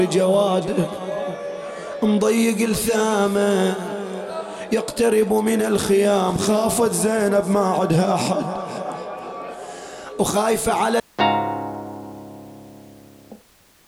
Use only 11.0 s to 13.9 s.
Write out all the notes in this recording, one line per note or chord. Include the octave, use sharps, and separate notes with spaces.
C#2 G#2 F#4 F5 A#5